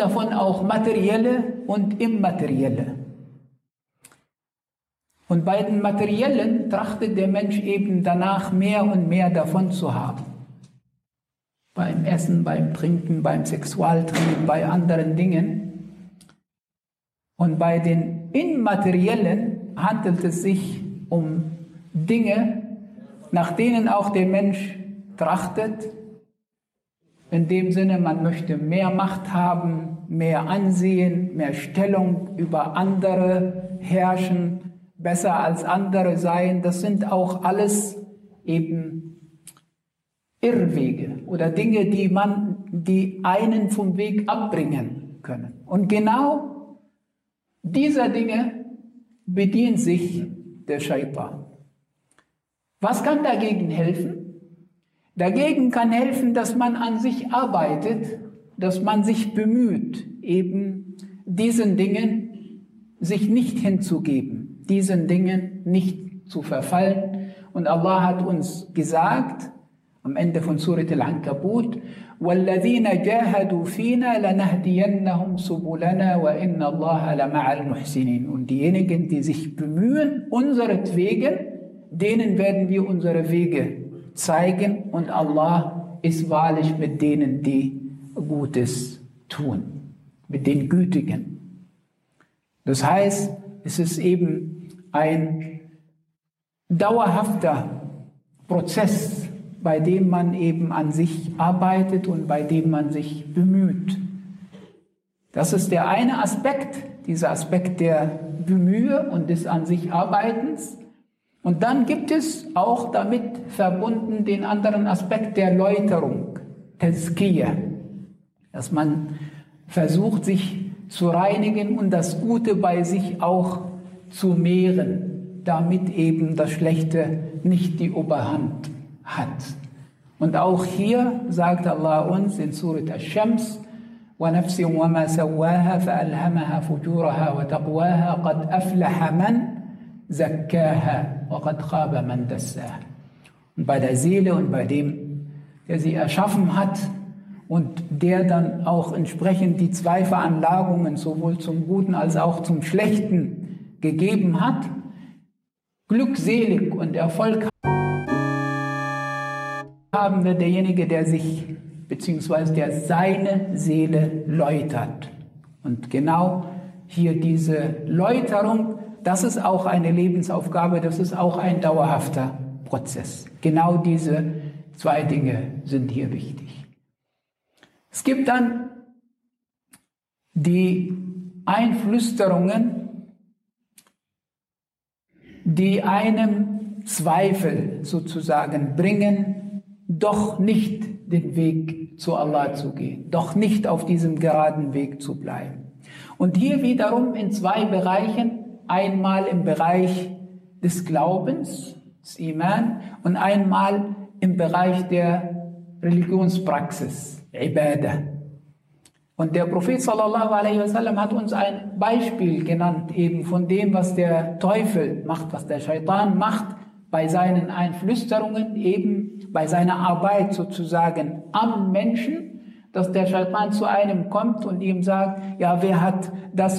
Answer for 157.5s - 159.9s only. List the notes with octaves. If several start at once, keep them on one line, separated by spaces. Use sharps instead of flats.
G1 F#4 G5 A#5
C#3 D#4 D5 G#5